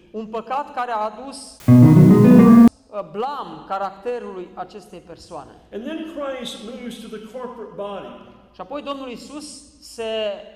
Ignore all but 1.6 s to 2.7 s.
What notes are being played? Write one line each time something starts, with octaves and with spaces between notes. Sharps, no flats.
B2
D#3
F#3
G#3
B3
A#3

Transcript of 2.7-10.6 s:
uh, blam caracterului acestei persoane. And then Christ moves to the corporate body. Și apoi Domnul Isus se